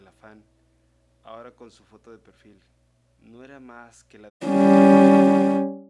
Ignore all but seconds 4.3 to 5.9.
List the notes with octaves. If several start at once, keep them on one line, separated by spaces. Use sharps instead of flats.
G3 C#4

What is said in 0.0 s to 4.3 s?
la fan, ahora con su foto de perfil. No era más que la